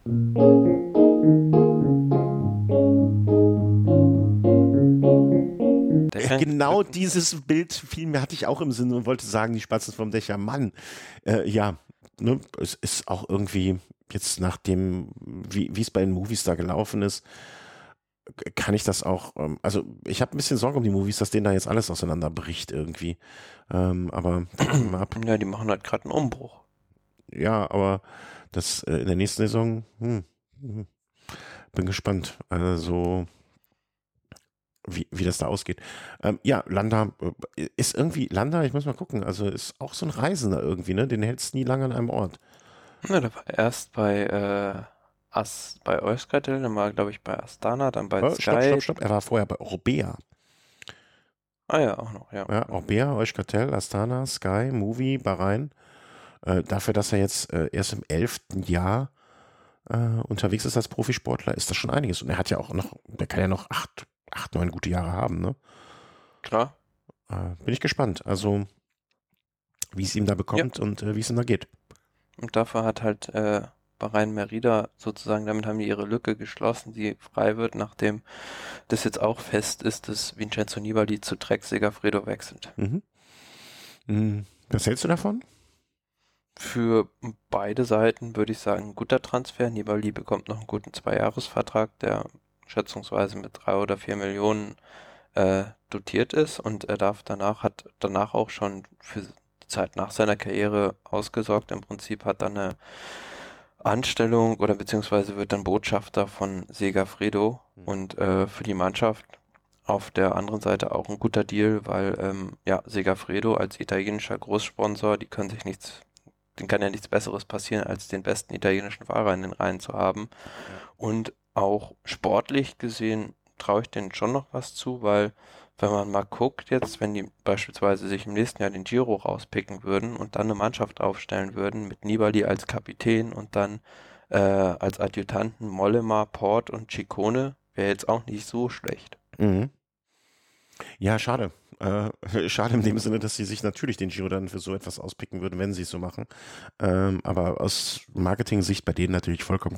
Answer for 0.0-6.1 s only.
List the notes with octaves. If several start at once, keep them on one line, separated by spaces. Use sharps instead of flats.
A#2
A#3 C#4 G#4
F3
A#3 D#4 G#4
D#3
A#3 F4 G#4
C#3
F3 G#3 F4 G#4
G#2
G#3 C#4
G#2
G#3 D#4 G#4
G#2
D#3 C#4 F4
G#2
F3 A#3 C#4 F4
C#3
G#3 C#4 F4
F3
A#3 C#4
D#3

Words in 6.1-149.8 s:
Dächern. Genau dieses Bild fiel mir, hatte ich auch im Sinn und wollte sagen, die Spatzen vom Dächer. Mann, äh, ja, ne, es ist auch irgendwie jetzt nach dem, wie es bei den Movies da gelaufen ist, kann ich das auch, ähm, also ich habe ein bisschen Sorge um die Movies, dass denen da jetzt alles auseinanderbricht irgendwie. Ähm, aber mal ab. Ja, die machen halt gerade einen Umbruch. Ja, aber das äh, in der nächsten Saison, hm. Bin gespannt. Also, wie, wie das da ausgeht. Ähm, ja, Landa äh, ist irgendwie, Landa, ich muss mal gucken, also ist auch so ein Reisender irgendwie, ne? Den hältst nie lange an einem Ort. Ja, der war erst bei, äh, As, bei Euskartel, dann war, glaube ich, bei Astana, dann bei oh, Sky. Stopp, stopp, stopp, er war vorher bei Orbea. Ah ja, auch noch, ja. Ja, Orbea, Euskartel, Astana, Sky, Movie, Bahrain. Äh, dafür, dass er jetzt äh, erst im elften Jahr äh, unterwegs ist als Profisportler, ist das schon einiges. Und er hat ja auch noch, der kann ja noch acht, acht, neun gute Jahre haben, ne? Klar. Äh, bin ich gespannt. Also, wie es ihm da bekommt ja. und äh, wie es ihm da geht. Und dafür hat halt äh, Bahrain Merida sozusagen, damit haben die ihre Lücke geschlossen, die frei wird, nachdem das jetzt auch fest ist, dass Vincenzo Nibali zu Trek Segafredo wechselt. Mhm. mhm. Was hältst du davon? Für beide Seiten würde ich sagen, ein guter Transfer. Nibali bekommt noch einen guten Zweijahresvertrag, der schätzungsweise mit drei oder vier Millionen äh, dotiert ist und er darf danach, hat danach auch schon für die Zeit nach seiner Karriere ausgesorgt. Im Prinzip hat dann eine Anstellung oder beziehungsweise wird dann Botschafter von Segafredo mhm. und äh, für die Mannschaft auf der anderen Seite auch ein guter Deal, weil ähm, ja Segafredo als italienischer Großsponsor, die können sich nichts den kann ja nichts Besseres passieren, als den besten italienischen Fahrer in den Reihen zu haben. Und auch sportlich gesehen traue ich denen schon noch was zu, weil wenn man mal guckt jetzt, wenn die beispielsweise sich im nächsten Jahr den Giro rauspicken würden und dann eine Mannschaft aufstellen würden mit Nibali als Kapitän und dann äh, als Adjutanten Mollema, Port und Ciccone, wäre jetzt auch nicht so schlecht. Mhm. Ja, schade. Äh, schade in dem Sinne, dass sie sich natürlich den Giro dann für so etwas auspicken würden, wenn sie es so machen. Ähm, aber aus Marketing-Sicht bei denen natürlich vollkommen